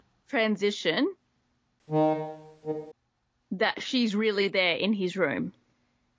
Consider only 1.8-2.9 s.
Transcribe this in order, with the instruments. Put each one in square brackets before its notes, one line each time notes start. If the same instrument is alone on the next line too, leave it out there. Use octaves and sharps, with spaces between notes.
[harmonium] D#3
D#3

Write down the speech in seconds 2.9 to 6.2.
that she's really there in his room.